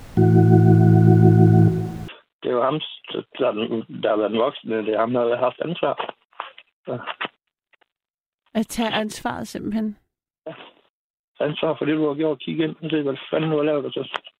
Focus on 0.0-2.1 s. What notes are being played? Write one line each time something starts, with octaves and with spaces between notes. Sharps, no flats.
A2 E3 F#4